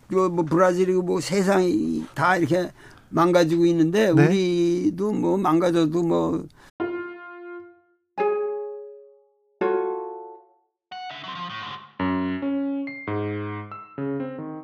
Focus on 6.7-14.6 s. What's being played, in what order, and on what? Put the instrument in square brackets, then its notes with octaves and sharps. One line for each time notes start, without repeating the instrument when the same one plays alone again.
[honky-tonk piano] F4
[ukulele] G#4 C#5 G#5
F4 F#4 A4 C#5
[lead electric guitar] F#5
D4 E5
F#3 C4
F3
A2
D2 G#2
[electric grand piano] F#2
C#4
C7
G#2
E6
C#3
C4
D#3